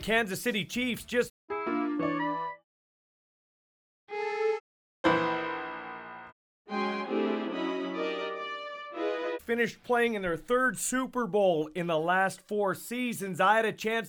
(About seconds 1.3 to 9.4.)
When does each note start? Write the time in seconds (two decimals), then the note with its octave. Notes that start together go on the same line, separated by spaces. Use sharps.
1.50 E4 G#4
1.66 A#3 D4 F4
1.99 E3 C#5 D5
2.19 B5
4.10 G#4 A4
5.04 A#1 E3 C5
6.69 F#3 G#3 C#4 G5 G#5 C6
7.08 A3 C4 D4 E4 G4 G#4
7.51 F#3 C#4 E4 D#5 B5
7.96 D4 G4 A#4 D5 D#5
8.36 D5
8.94 E4 F4 G#4 B4 D#5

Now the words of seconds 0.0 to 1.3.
Kansas City Chiefs just